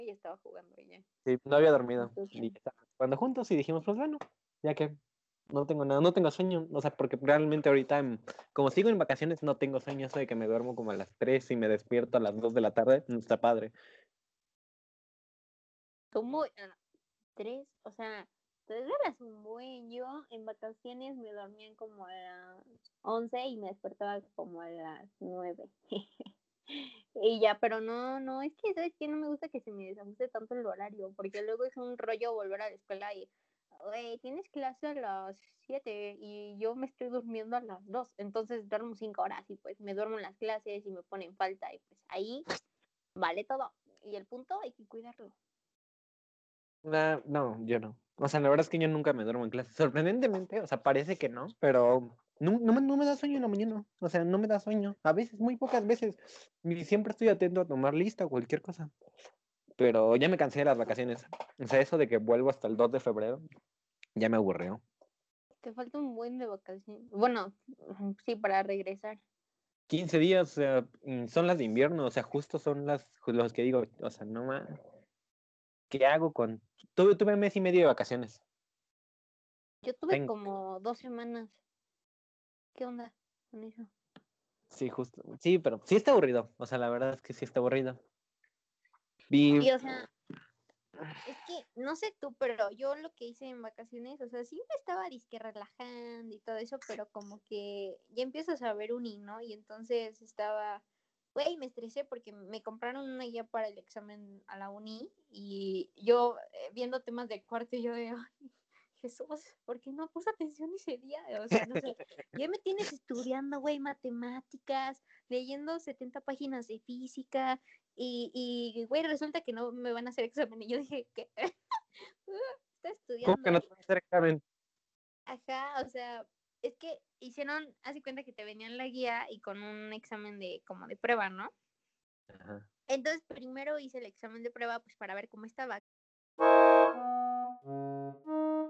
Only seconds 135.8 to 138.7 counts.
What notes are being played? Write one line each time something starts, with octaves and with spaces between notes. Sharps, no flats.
E4 A#4 C5 D#5 G#5 C#6
B3
C#3
D#4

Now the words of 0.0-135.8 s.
Y estaba jugando ella. Sí, no había dormido. Y jugando juntos y dijimos, pues bueno, ya que no tengo nada, no tengo sueño. O sea, porque realmente ahorita, em, como sigo en vacaciones, no tengo sueño. Eso de que me duermo como a las 3 y me despierto a las 2 de la tarde, no está padre. ¿Cómo? Tres, o sea, Entonces eras un buen. Yo en vacaciones me dormían como a las 11 y me despertaba como a las 9. y ya, pero no, no, es que, ¿sabes que No me gusta que se me desajuste tanto el horario, porque luego es un rollo volver a la escuela y, oye, tienes clase a las 7 y yo me estoy durmiendo a las 2, entonces duermo 5 horas y pues me duermo en las clases y me ponen falta y pues ahí vale todo. Y el punto hay que cuidarlo. No, no, yo no. O sea, la verdad es que yo nunca me duermo en clase. Sorprendentemente, o sea, parece que no, pero no, no, me, no me da sueño en la mañana. O sea, no me da sueño. A veces, muy pocas veces. Y siempre estoy atento a tomar lista o cualquier cosa. Pero ya me cansé de las vacaciones. O sea, eso de que vuelvo hasta el 2 de febrero, ya me aburrió. Te falta un buen de vacaciones. Bueno, sí, para regresar. 15 días, son las de invierno, o sea, justo son las los que digo, o sea, no más. ¿Qué hago con...? Tuve, tuve un mes y medio de vacaciones. Yo tuve como dos semanas. ¿Qué onda con eso? Sí, justo. Sí, pero sí está aburrido. O sea, la verdad es que sí está aburrido. Vi... o sea, es que, no sé tú, pero yo lo que hice en vacaciones, o sea, sí me estaba disque relajando y todo eso, pero como que ya empiezas a ver un ¿no? Y entonces estaba güey, me estresé porque me compraron una guía para el examen a la uni y yo eh, viendo temas de cuarto, yo de, Jesús, ¿por qué no puse atención ese día? O sea, no sé, ya me tienes estudiando, güey, matemáticas, leyendo 70 páginas de física y, y, güey, resulta que no me van a hacer examen. Y yo dije, ¿qué? Está estudiando. ¿Cómo que no te van a hacer examen? Ajá, o sea, es que hicieron, hace cuenta que te venían la guía y con un examen de como de prueba, ¿no? Ajá. Entonces primero hice el examen de prueba pues para ver cómo estaba.